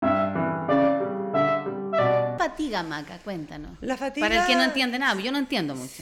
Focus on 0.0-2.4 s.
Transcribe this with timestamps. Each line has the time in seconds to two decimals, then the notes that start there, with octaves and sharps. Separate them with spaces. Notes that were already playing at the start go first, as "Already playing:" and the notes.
0.02 G2 E5
0.35 E3
0.68 C#3 D5
1.00 G3
1.33 D3 E5
1.66 G3
1.93 E5
1.99 B2 D5